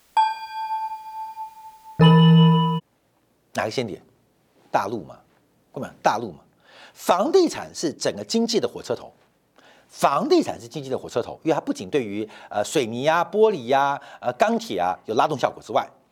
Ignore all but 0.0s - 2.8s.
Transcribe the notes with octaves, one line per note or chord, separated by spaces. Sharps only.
A5
E3 A#4 B5 F#7